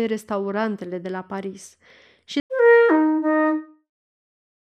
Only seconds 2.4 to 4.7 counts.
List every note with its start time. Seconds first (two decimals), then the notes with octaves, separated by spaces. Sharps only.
2.50 C5
2.59 A#4
2.89 D#4
3.21 D#4